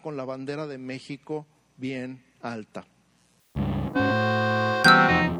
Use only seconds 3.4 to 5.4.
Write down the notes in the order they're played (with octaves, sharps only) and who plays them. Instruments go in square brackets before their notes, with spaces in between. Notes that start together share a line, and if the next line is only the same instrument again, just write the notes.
[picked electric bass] C#2 G2
[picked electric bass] G#2 C#4 [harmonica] F#4 C5
[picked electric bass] A2
[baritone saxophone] C3 [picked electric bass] E3 G3 B3 [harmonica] C4 F#4 [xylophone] E6 G6
[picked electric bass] F1 E2 F3 [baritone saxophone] D#4